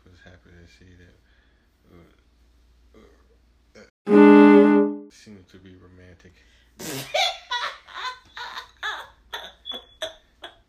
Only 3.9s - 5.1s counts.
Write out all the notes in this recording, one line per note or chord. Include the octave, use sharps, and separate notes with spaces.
G#3 D4